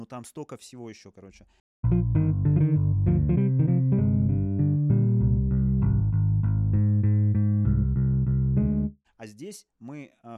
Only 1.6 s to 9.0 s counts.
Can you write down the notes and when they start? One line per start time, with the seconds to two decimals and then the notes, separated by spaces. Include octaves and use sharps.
1.84 A#1
1.92 F3
2.15 G1 D#3
2.45 D3
2.56 F3
2.60 D#3
2.76 G1
3.06 D2 F3
3.29 F3
3.37 C3 G3
3.59 D#3
3.68 C3 F3
3.92 G3
3.98 G1 G#3
4.29 G2
4.59 D3
4.90 A#2 G3
5.20 C2
5.51 C2
5.82 G#1
6.13 G#1
6.43 G#1
6.73 G#2
7.03 G#2
7.35 G#2
7.65 C2
7.96 C2
8.27 C2
8.57 D2 G#3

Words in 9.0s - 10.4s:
А здесь мы э,